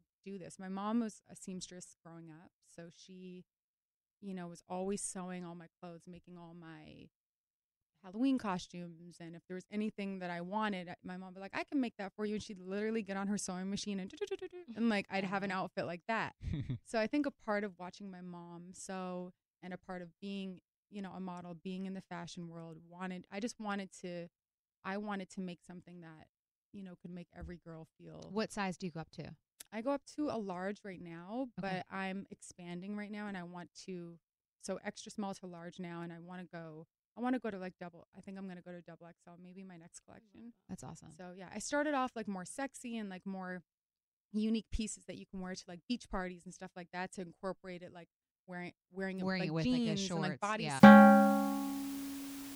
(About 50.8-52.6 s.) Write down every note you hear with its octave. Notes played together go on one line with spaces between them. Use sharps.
G#3 C#4 G5